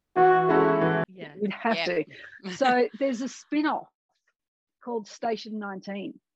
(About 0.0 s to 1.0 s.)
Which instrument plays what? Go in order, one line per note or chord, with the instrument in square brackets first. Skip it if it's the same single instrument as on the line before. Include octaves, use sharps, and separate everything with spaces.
[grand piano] E3 [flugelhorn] F#4
[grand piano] G#3 C#4 F#4 A4 [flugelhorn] E4
[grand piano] E3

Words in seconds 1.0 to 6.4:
Yeah. you'd have Yeah. to. So there's a spin-off called Station 19